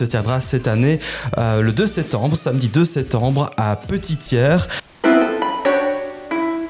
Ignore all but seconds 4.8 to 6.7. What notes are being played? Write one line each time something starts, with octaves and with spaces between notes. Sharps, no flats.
B3 C4 E4 F4 B4
A4
B5
D4 F#4 G4 C#5
E4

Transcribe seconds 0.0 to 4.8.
tiendra cette année euh, le 2 septembre, samedi 2 septembre à Petitière.